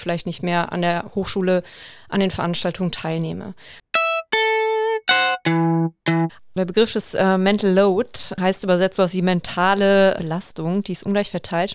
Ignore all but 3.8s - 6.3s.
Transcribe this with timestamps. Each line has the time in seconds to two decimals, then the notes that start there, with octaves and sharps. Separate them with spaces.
3.95 E5
4.33 A4
5.09 C5 F#5
5.46 E3
6.08 E3